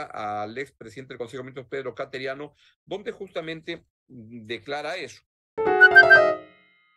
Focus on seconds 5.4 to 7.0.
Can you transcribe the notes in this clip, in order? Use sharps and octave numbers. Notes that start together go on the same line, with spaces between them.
A4
F#4 G#4
F#6
F5 G6
E5
G6
D#5